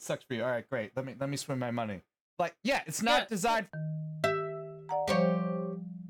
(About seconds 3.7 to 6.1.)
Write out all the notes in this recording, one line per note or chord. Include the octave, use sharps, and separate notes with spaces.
D#3
G4 E5
D5 F#5 A#5
F3 G3 G4 C5 C#5